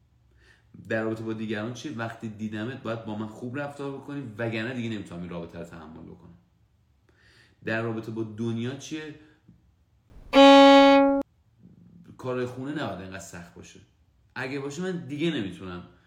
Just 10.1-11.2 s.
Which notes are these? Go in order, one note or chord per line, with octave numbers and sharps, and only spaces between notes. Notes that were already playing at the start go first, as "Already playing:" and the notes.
C#4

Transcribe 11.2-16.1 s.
کار خونه نباید اینقدر سخت باشه. اگه باشه من دیگه نمی‌تونم